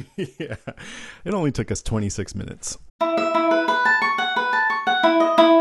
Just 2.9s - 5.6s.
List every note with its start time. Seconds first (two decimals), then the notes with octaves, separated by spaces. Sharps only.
3.01 E4
3.17 E5
3.35 E4
3.51 B4
3.68 B4
3.85 A5
4.02 C#6
4.18 F#5
4.36 B4
4.53 A5
4.70 C#6
4.87 F#5
5.03 E4
5.20 D#5
5.38 E4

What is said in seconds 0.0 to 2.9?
yeah. It only took us 26 minutes.